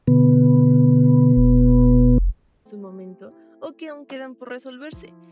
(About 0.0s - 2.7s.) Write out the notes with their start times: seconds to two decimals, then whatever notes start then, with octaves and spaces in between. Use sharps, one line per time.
0.07 B2 D3 B3
1.37 F1